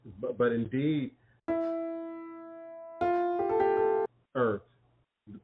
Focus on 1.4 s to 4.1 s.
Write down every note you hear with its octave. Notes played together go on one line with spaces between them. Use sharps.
E4
F4
G4
A4
G4
A4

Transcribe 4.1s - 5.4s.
earth, the